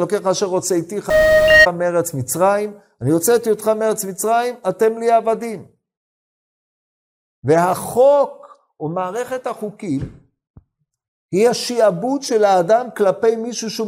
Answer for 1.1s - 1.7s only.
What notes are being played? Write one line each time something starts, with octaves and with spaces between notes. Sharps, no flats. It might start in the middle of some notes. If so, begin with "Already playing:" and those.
Already playing: D#5
A#6 F7